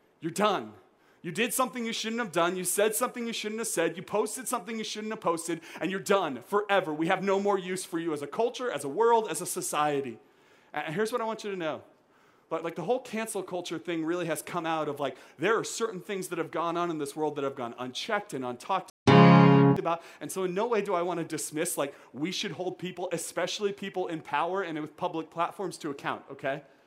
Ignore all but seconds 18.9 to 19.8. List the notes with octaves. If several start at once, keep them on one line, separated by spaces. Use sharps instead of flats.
C#3 F3 G#3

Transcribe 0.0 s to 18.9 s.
you're done. You did something you shouldn't have done. You said something you shouldn't have said. You posted something you shouldn't have posted, and you're done forever. We have no more use for you as a culture, as a world, as a society. And here's what I want you to know. But like the whole cancel culture thing really has come out of like there are certain things that have gone on in this world that have gone unchecked and untalked